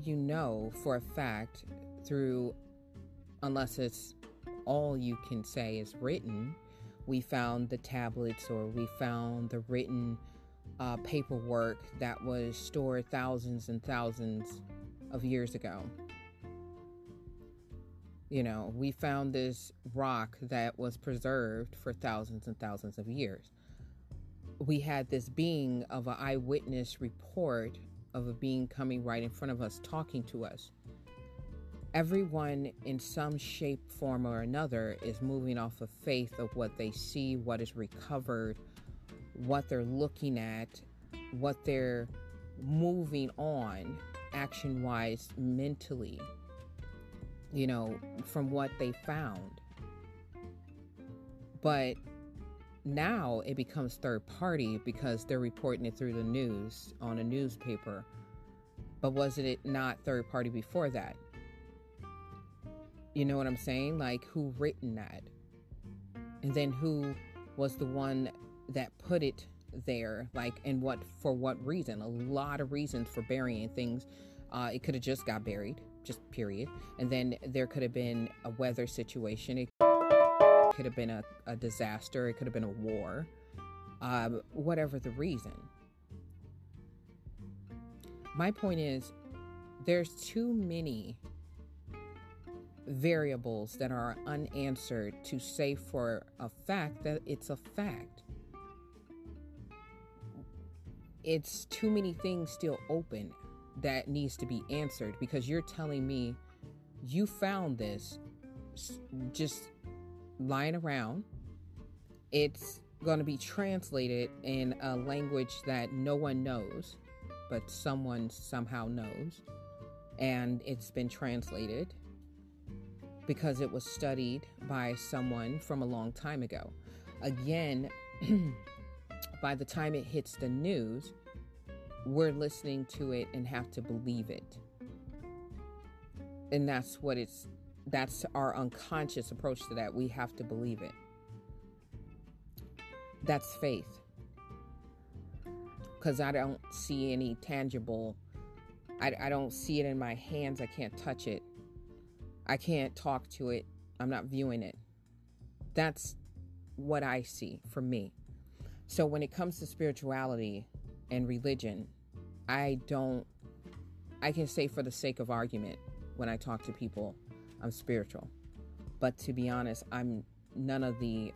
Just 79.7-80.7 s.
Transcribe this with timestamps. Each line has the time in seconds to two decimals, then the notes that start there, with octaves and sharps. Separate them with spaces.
79.81 E4 D5
80.01 E5
80.10 D5
80.20 E4
80.40 G#3 D5